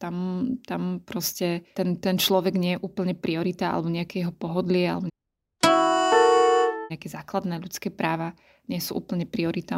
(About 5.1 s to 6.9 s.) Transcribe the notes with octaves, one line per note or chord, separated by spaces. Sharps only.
E4 F#4
A4 A#4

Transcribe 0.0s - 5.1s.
Tam, tam proste ten, ten človek nie je úplne priorita alebo nejaké jeho pohodlie alebo